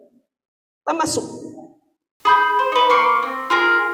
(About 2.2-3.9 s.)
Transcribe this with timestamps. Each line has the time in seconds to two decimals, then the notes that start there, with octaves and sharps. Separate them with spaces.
2.25 G#4 B5 G6
2.59 C5
2.72 D#4 B4
2.90 A#3 C6 C#6
3.22 C4
3.50 F4 G#4 A#4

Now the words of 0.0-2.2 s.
Tamasuk.